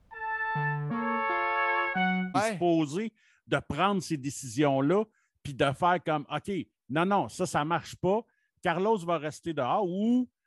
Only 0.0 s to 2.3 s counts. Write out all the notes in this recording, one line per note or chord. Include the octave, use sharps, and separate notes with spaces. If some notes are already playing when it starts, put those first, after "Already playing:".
A4 A5
D3
A#3 A4 C#5
F4
F#3 F#5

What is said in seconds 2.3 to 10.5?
Ouais. est supposé de prendre ces décisions-là puis de faire comme OK, non, non, ça, ça ne marche pas. Carlos va rester dehors ou